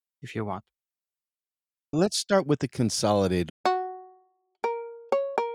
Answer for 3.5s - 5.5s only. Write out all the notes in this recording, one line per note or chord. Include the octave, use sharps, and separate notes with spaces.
F#4
A#4
C#5
A#4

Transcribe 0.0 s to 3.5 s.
if you want. Let's start with the consolidated